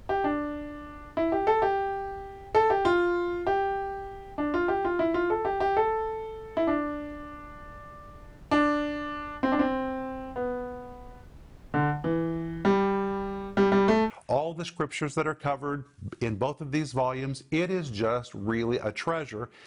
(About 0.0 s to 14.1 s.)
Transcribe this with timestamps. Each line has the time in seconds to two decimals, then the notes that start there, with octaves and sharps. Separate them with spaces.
0.09 G4
0.24 D4
1.17 E4
1.32 G4
1.47 A4
1.62 G4
2.55 A4
2.70 G4
2.85 F4
3.47 G4
4.38 D4
4.54 F4
4.68 G4
4.85 F4
4.99 E4
5.14 F4
5.30 A4
5.45 G4
5.60 G4
5.77 A4
6.57 E4
6.67 D4
8.51 D4
9.43 C4
9.52 D4
9.59 C4
10.36 B3
11.74 D3
12.04 E3
12.65 G3
13.57 G3
13.72 G3
13.88 A3